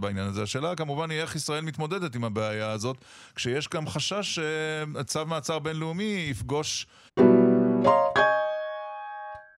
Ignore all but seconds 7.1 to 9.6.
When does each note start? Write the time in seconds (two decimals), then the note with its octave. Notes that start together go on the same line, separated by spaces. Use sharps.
7.17 B2 F#3 G3 B3 E4 F#4
7.84 C#5 D#5 F5 A#5 C6
8.16 D#5 G#5 C#6 G6 G#6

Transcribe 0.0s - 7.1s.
בעניין הזה. השאלה כמובן היא איך ישראל מתמודדת עם הבעיה הזאת, כשיש גם חשש שצו מעצר בינלאומי יפגוש